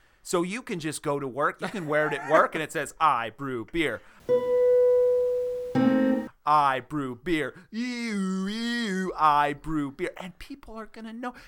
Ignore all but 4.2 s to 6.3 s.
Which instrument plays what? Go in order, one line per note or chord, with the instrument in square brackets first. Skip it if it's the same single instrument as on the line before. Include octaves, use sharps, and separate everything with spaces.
[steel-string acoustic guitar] B4
A3 A#3 C4 D#4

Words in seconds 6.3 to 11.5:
I brew beer. Ew, ew, I brew beer. And people are going to know.